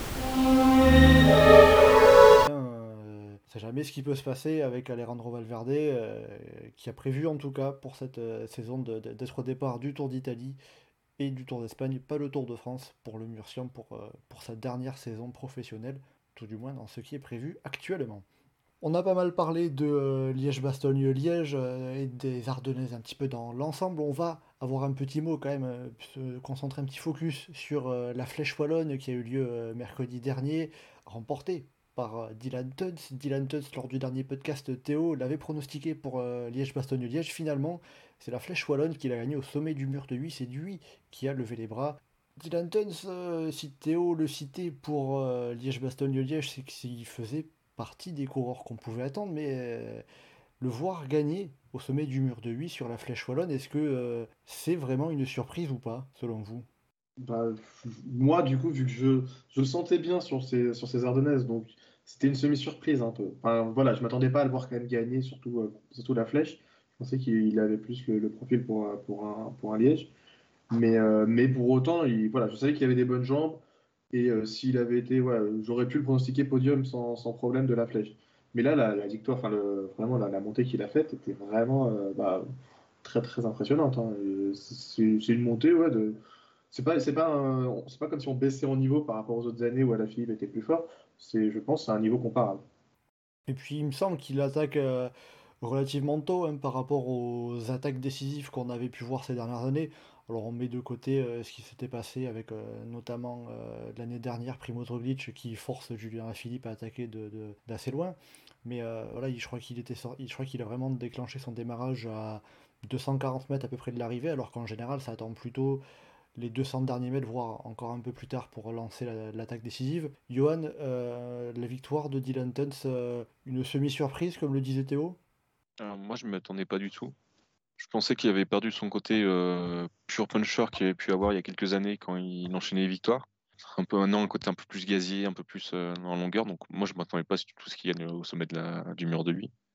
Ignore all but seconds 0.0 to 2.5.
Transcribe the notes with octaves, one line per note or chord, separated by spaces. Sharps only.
C4
D#2 C4 A#6
G#4 A4 D5 D#5
A4 B4 C#5